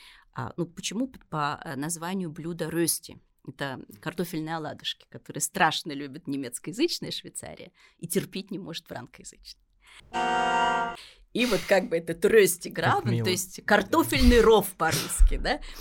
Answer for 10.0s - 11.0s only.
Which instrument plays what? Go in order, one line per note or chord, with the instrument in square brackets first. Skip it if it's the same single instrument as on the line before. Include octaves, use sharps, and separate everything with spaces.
[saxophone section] F3 G3 B3 [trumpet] A#3 [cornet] F#5 [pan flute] A#5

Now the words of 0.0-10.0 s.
А, ну, почему по э, названию блюда Рости? Это картофельные оладушки, которые страшно любят немецкоязычная Швейцария и терпеть не может франкоязычная.